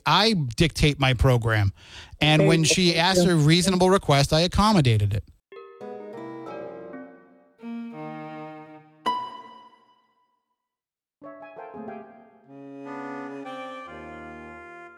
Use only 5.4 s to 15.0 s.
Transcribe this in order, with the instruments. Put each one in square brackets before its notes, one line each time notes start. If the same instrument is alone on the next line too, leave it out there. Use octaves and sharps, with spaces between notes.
[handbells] G4 A#4
[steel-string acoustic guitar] G#3 [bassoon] B3
[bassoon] D#4
[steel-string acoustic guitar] C3 E4 [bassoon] A#3
[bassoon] C2 [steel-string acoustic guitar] F#2 F3 G3 [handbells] D5 G#5 E6
[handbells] C4
[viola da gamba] A#3
D#3
[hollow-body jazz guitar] B5
[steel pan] D4 C#5 E5
E5 G#5
A4 A#4 C5 F5 G5 A5
A3 A#3 C4 G#4
G4 E5 F5 G5 G#5
[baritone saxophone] C#3
[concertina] B3 D4
[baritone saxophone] C4 [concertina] D5 G5
[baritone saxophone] D#2 [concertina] F4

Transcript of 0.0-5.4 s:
I dictate my program. And when she asked a reasonable request, I accommodated it.